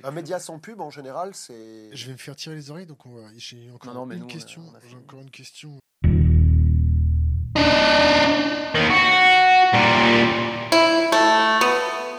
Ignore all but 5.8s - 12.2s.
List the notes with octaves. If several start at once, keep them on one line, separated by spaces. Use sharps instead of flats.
D#1
D4 D#4
D#2 D#3
F#4
A#2 G3
E4
A3
B3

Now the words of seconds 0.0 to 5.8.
Un média sans pub, en général, c'est. Je vais me faire tirer les oreilles, donc on va... j'ai encore Non, non, mais une nous, on a- question. on a encore une question.